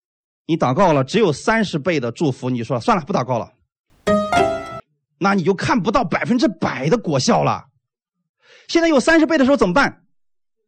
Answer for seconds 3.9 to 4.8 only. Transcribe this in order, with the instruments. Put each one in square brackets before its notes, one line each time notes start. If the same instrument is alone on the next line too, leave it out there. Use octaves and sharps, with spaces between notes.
[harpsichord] G#3 [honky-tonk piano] D#5
[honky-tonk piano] F5
[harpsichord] C#4 E4 G4 [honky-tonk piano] E5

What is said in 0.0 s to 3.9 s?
你祷告了只有三十倍的祝福，你说算了不祷告了，